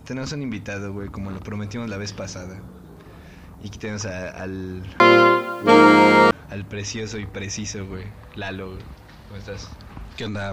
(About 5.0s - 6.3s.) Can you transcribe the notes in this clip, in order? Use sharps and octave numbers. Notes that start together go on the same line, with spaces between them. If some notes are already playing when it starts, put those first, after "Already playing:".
Already playing: A#2 G3 C4 F4
G#2 F3 A#3 D#4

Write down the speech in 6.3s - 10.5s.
al precioso y preciso, güey, Lalo. güey. ¿Cómo estás? ¿Qué onda?